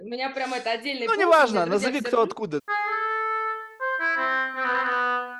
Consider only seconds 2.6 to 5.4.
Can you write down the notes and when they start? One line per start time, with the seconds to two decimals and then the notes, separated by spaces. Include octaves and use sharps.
2.69 G#4
2.87 A4
3.81 C5
4.00 E4
4.18 C4
4.56 C4
4.65 B3
4.75 C4
4.84 B3